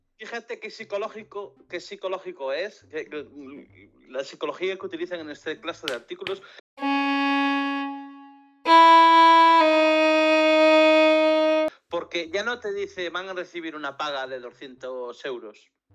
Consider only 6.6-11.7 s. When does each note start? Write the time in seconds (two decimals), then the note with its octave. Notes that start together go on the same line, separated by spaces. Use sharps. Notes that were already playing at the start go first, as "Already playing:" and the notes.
6.80 C#4
8.67 E4
9.61 D#4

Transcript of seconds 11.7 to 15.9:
porque ya no te dice van a recibir una paga de 200 euros